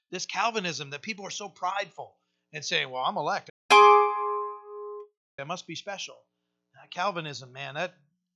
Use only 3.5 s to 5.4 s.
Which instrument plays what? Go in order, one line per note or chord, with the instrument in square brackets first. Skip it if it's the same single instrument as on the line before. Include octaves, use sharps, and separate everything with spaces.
[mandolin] G#4 C6 D6